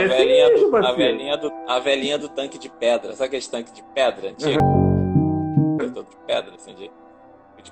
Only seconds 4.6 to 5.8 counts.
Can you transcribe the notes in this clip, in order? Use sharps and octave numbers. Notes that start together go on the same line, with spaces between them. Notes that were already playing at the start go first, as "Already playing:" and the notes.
Already playing: F#1 G5
F#2
D#3
D#3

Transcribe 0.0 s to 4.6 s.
a, é velhinha do, a, velhinha do, a velhinha do tanque de pedra. Sabe aquele tanque de pedra antigo,